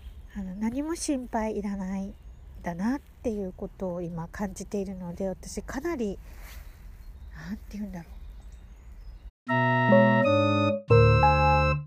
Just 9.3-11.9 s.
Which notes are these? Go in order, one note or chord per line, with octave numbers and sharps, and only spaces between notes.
B2 E5 A#5
G#3 C#5
G#2 D4 D#6
D2 A2 A#4 C5 E6
G#5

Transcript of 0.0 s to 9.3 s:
あの何も心配いらないだなっていうことを今感じているので私かなり何て言うんだろう